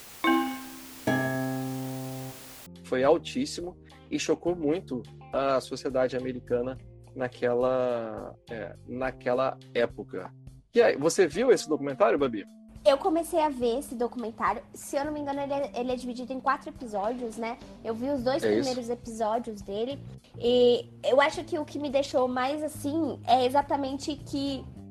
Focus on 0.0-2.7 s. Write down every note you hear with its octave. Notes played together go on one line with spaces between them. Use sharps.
C4 E4
C3 G#5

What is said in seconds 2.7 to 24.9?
foi altíssimo e chocou muito a sociedade americana naquela, é, naquela época. E aí, você viu esse documentário, Babi? Eu comecei a ver esse documentário. Se eu não me engano, ele é, ele é dividido em quatro episódios, né? Eu vi os dois É isso. primeiros episódios dele. E eu acho que o que me deixou mais assim é exatamente que